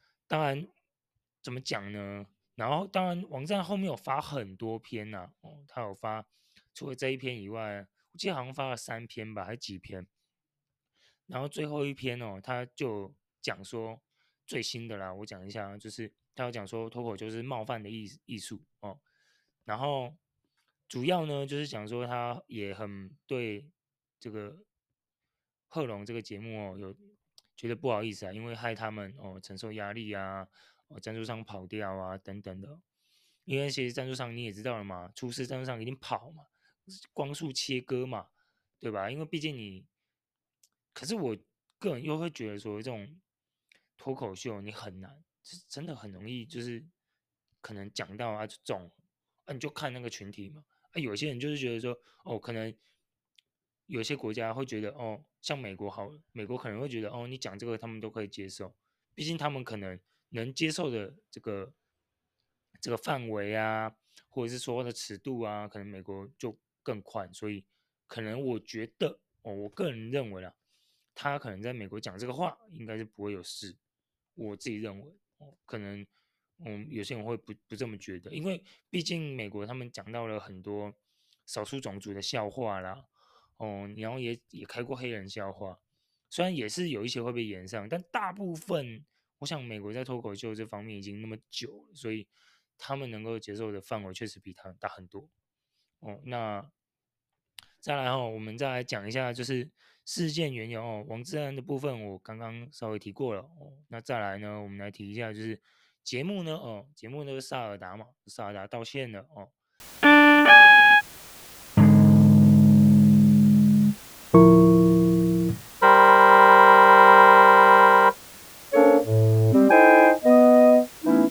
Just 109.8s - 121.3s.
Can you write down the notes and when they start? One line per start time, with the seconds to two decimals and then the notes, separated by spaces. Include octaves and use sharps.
110.03 D4
110.47 G#5
111.77 G#2 D3 G#3
114.33 D2 A2 F3 E4 A#4 C#6
115.82 G3 A#4 C5 B5
118.74 A#3 C#4 D4 A4 C5 C#5
119.05 A2
119.53 G3 G#3 C4
119.70 D#4 E4 A4 C5 G5 G#5
120.24 B3 D#5
121.04 E3 A3 B3 C#4 D#4 E4